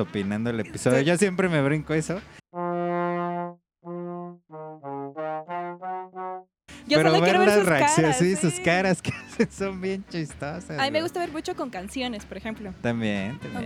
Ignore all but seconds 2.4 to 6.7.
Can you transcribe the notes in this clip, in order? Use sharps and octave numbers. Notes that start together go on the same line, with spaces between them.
F3
F3
D#3
C#3
D#3
F3
F#3
F#3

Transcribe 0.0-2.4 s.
opinando el episodio. Yo siempre me brinco eso.